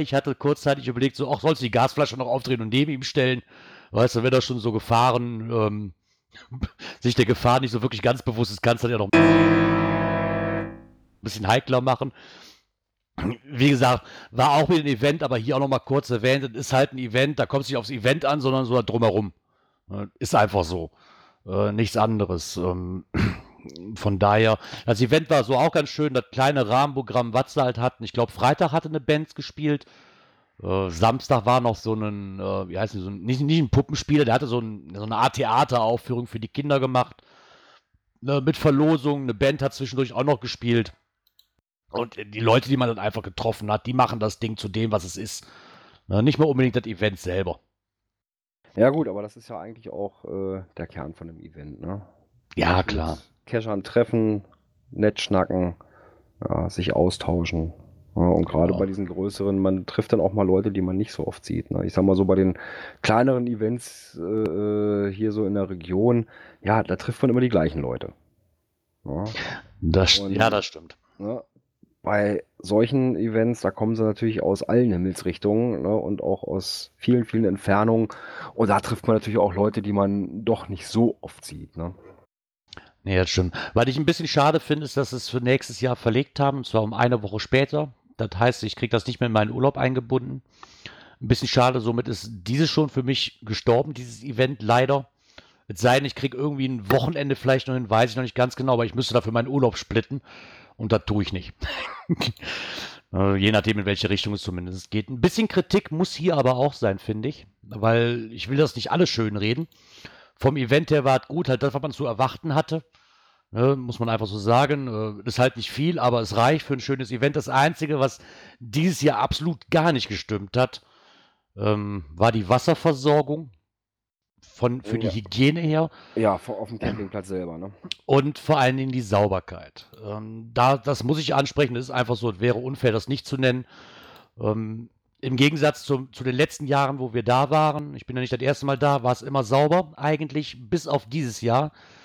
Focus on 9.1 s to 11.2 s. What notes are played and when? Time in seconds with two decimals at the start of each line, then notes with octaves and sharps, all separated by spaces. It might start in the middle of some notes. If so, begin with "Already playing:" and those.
9.13 G#1 E3 D#4 E4 D#7